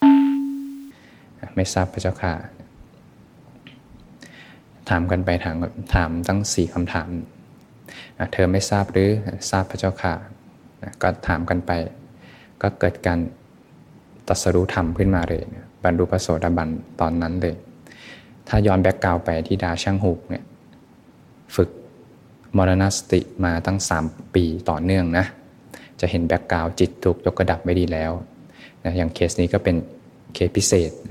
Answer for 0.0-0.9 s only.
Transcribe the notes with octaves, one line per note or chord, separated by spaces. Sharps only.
C#4